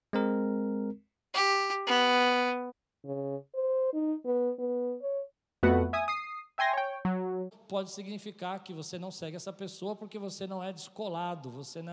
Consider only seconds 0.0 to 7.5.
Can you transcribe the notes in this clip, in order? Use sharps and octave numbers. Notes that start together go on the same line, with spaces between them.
G#3 C4 A#4
G4
B3
C#3
C5
D#4
B3
B3
C#5
F2 A3 B3 F#4 B4 F#5
E5 G#5 D#6
D#6 C7
E5 G5 G#5 C6 A#6
C#5 G5
F#3